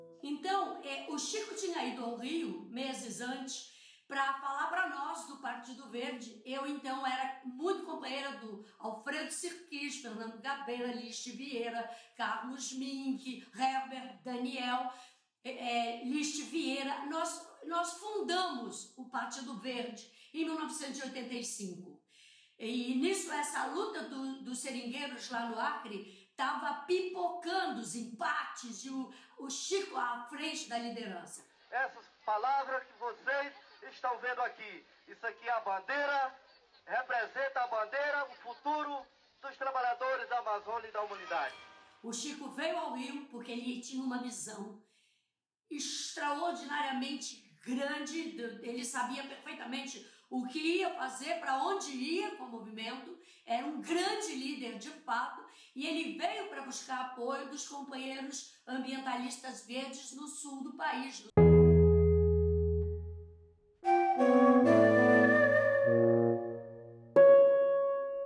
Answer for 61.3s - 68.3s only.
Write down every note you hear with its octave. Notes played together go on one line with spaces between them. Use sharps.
E2 G#4
F4 G5
B3 C4 C#5
A2 E4 D5
B3
C#5
A#2
C#5